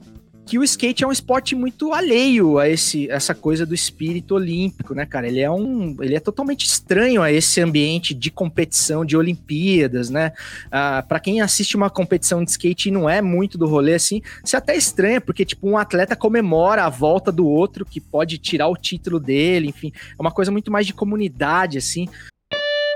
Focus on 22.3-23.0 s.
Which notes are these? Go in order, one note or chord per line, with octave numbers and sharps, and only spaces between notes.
D5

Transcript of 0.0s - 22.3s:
que o skate é um esporte muito alheio a esse, essa coisa do espírito olímpico, né, cara? Ele é um, ele é totalmente estranho a esse ambiente de competição de Olimpíadas, né? Ah, para quem assiste uma competição de skate e não é muito do rolê assim, você até estranha, porque tipo um atleta comemora a volta do outro que pode tirar o título dele, enfim, é uma coisa muito mais de comunidade assim